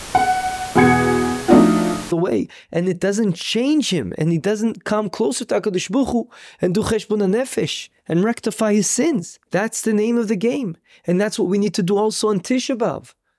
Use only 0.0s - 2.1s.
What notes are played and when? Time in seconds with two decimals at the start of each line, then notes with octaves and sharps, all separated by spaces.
0.15 F#5
0.76 E2 B2 F#5 G#6 C#7
1.48 F3 A3 D4 D#4 F4 F#4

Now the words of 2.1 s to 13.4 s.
away and it doesn't change him and he doesn't come closer to HaKadosh Baruch and do cheshbon nefesh and rectify his sins. That's the name of the game. And that's what we need to do also on Tisha B'Av.